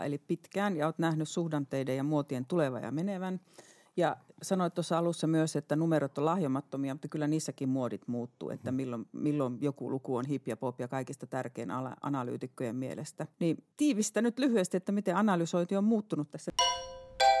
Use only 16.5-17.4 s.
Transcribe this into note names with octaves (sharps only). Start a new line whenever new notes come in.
C5 F5 B5
C5 E5 G5